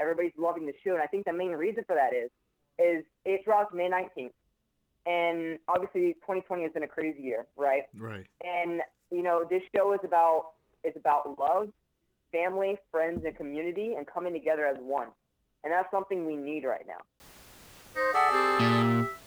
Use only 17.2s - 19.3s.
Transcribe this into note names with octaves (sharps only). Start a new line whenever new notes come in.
D#4 C5
G#4 A4 D5 E5 F#5
C4 G4
A#2 E5